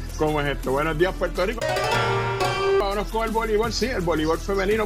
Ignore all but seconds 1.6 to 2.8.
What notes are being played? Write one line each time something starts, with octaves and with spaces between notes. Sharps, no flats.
D#4
F#4
G4
A4
A#2 G3 A#4
F#4
G4